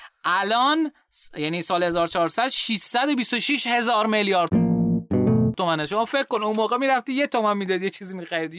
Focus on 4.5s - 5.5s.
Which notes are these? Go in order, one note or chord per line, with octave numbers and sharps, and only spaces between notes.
A1 F3 G3 A#3
G2 B2
G#1 F2 B2 A3